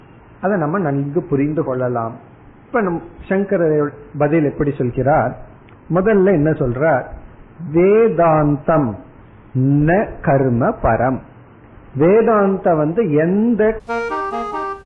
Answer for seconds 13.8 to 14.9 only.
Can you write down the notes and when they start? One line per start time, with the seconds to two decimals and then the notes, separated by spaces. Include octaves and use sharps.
13.88 A#3 A#4
14.10 D#4 G4
14.31 A#3 G#4
14.53 D#4 G4